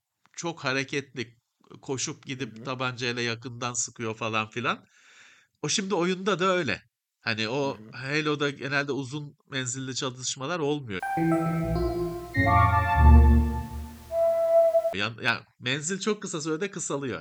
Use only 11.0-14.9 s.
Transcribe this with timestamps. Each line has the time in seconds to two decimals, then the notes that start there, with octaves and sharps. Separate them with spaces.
11.03 G5
11.17 E3
11.32 E5
11.46 E3
11.63 A#1
11.75 F4
12.33 F2 A2 C#4 A#6 C7
12.46 F5 A5 C#6 D6
12.72 A5
12.95 D2 A#2
14.10 E5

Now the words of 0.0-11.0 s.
çok hareketli koşup gidip hı. tabancayla yakından sıkıyor falan filan. O şimdi oyunda da öyle. Hani o. Halo'da genelde uzun menzilli çatışmalar olmuyor.